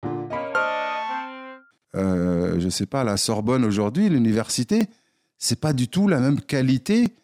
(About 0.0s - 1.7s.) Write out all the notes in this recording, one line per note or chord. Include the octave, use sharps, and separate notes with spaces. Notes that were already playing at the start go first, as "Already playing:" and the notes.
A#2 D3 F4
A#3 C#4 D#5 B5
D4 C5 D#5 A5 C#6 F6
C4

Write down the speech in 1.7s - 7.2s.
je sais pas, la Sorbonne aujourd'hui, l'université, c'est pas du tout la même qualité